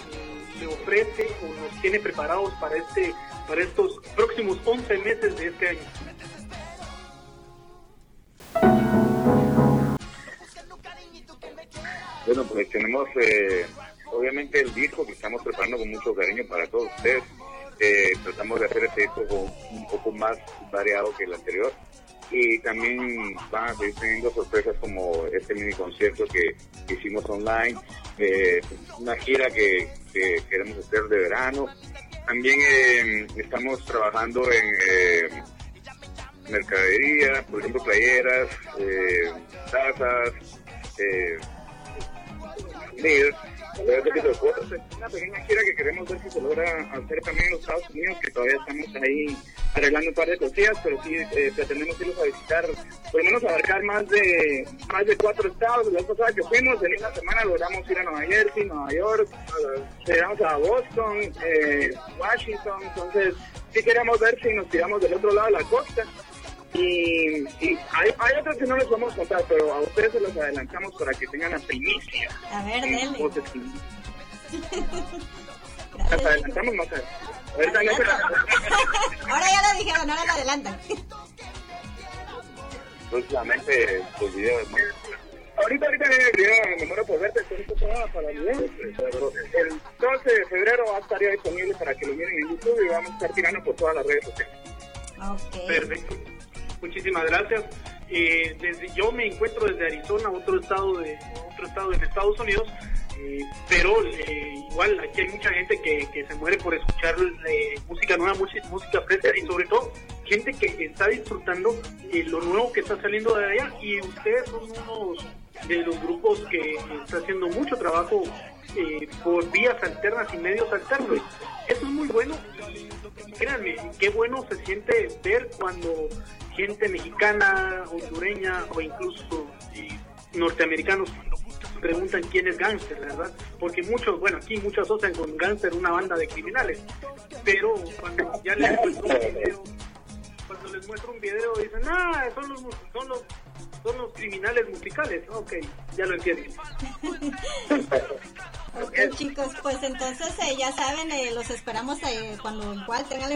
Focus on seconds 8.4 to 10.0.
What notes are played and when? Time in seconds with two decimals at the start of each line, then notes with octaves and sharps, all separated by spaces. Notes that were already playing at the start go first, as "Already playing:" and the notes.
8.55 E5
8.62 C#2 B2 A3 F#4 F#5
8.94 C#2 B2 A3
9.25 D2 C#3 G#3 B3
9.56 D2 C#3 G#3 B3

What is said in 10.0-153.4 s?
Bueno, pues tenemos eh, obviamente el disco que estamos preparando con mucho cariño para todos ustedes. Eh, tratamos de hacer este disco un poco más variado que el anterior. Y también van a seguir teniendo sorpresas como este mini concierto que, hicimos online, eh, una gira que, queremos hacer de verano. También eh, estamos trabajando en mercadería, por ejemplo, playeras, tazas, eh, una pequeña gira que queremos ver si se logra hacer también en los Estados Unidos, que todavía estamos ahí arreglando un par de cosillas, pero sí eh, pretendemos irlos a visitar, por lo menos abarcar más de más de cuatro estados. La pasada que fuimos, en una semana logramos ir a Nueva Jersey, Nueva York, llegamos a Boston, eh, Washington, entonces sí queremos ver si nos tiramos del otro lado de la costa. Y, hay, hay otros que no les vamos a contar, pero a ustedes se los adelantamos para que tengan la primicia. A ver, dele. Las adelantamos más Ahorita Ahora ya lo dijeron, ahora lo adelantan. Próximamente, pues videos, Ahorita, ahorita viene el video, me muero por verte, para el El 12 de febrero va a estar ya disponible para que lo miren en YouTube y vamos a estar tirando por todas las redes sociales. Okay. Perfecto. Muchísimas gracias. Eh, desde, yo me encuentro desde Arizona, otro estado de otro estado en Estados Unidos, eh, pero eh, igual aquí hay mucha gente que, que se muere por escuchar música nueva, música, fresca y sobre todo gente que está disfrutando lo nuevo que está saliendo de allá y ustedes son uno de los grupos que está haciendo mucho trabajo por vías alternas y medios alternos. Eso es muy bueno. Créanme, qué bueno se siente ver cuando gente mexicana, hondureña o incluso norteamericanos preguntan quién es gánster, ¿verdad? Porque muchos, bueno, aquí muchos asocian con gánster una banda de criminales, pero cuando ya les muestro un video, cuando les muestro un video dicen, ah, son los, son los, son los criminales musicales, ok, ya lo entiendo. Ok chicos, pues entonces eh, ya saben, eh, los esperamos eh, cuando igual tengan la